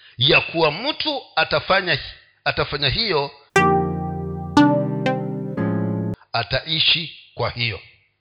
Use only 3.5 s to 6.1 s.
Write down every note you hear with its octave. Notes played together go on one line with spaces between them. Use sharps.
F2 D3 F3 A#3 D#4 G4
C3 D#3 G3 D4
C4
A2 F3 G#3 C#4